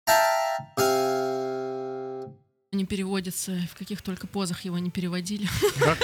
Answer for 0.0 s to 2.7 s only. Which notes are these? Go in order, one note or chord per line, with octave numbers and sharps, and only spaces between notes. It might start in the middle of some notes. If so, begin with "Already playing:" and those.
E5 F5 G5 A5 A#5
C3 F5 G#5